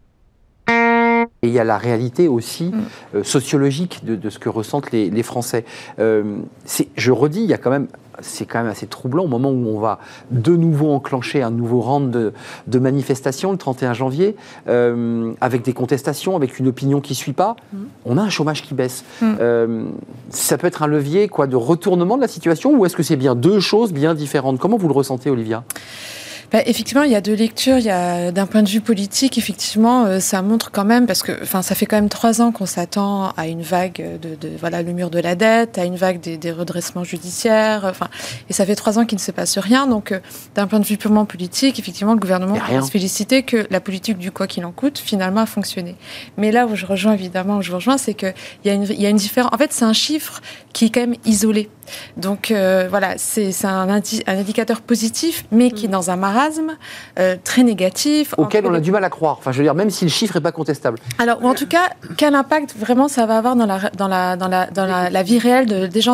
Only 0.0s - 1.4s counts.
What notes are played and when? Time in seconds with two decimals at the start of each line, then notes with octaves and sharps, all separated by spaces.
0.68 A#3